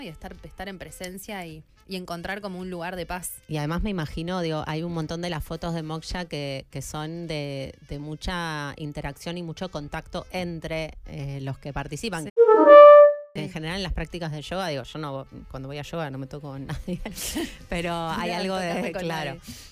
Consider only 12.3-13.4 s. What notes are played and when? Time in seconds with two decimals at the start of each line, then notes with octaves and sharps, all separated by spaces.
12.37 A#4
12.46 A4
12.55 D#4
12.64 D5